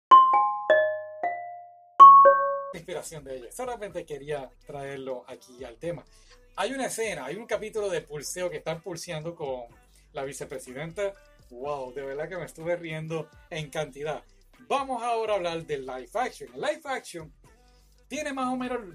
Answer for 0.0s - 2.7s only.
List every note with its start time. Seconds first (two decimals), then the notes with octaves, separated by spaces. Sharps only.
0.11 C6
0.33 G#5
0.70 D#5
1.23 F5
2.00 C#6
2.25 C#5